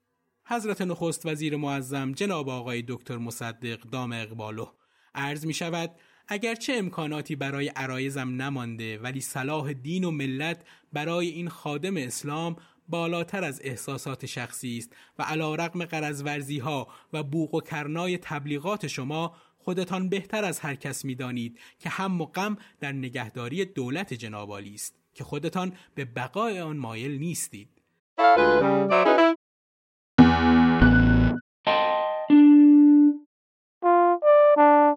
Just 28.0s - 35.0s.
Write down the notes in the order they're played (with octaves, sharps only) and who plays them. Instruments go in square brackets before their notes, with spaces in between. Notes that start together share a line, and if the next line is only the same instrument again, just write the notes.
[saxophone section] E4 A4 C#5 E5 F5
D2 G#3 F4 B4
C#3 G3
F#3 C5 D5 E5
C#4 D#4 E4 F#4 G#4 B4
E4
[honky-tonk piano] E2
[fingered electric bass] A1 B3 [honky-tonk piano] F#6
[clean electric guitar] D#5 G5 A5 C6
D4
[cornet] F4
D5
D4